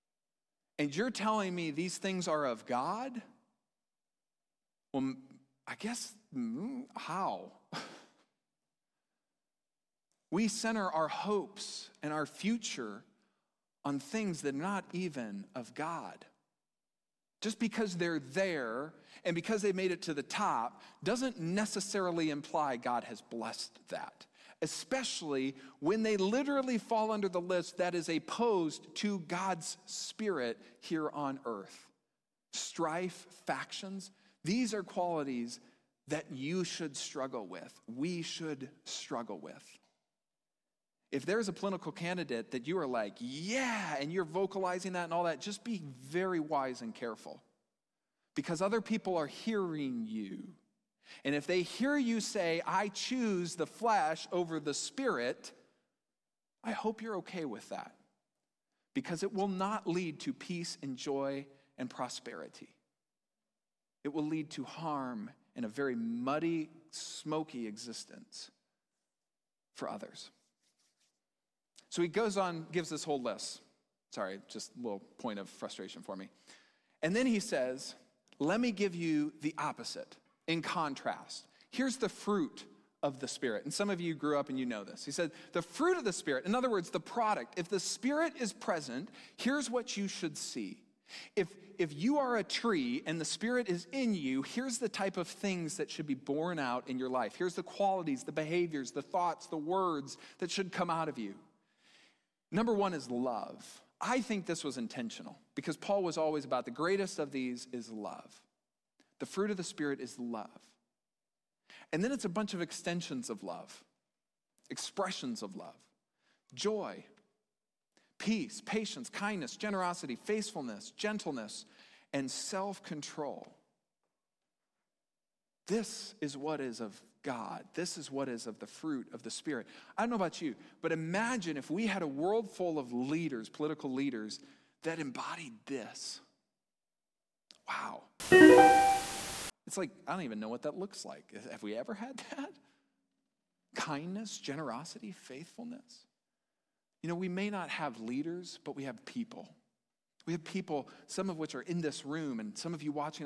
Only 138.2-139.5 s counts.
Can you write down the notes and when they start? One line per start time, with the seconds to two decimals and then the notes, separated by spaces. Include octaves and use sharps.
138.32 F#4
138.41 D#4
138.49 B4
138.58 G5